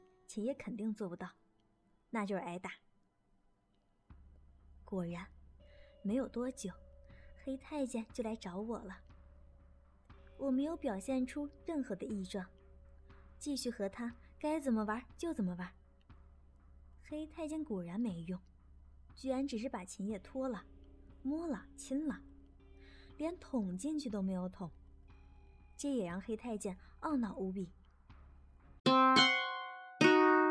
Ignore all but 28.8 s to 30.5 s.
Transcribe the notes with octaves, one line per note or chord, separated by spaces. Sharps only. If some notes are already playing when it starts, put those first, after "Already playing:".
C4
F#5 C6 C#6
D#4 F#4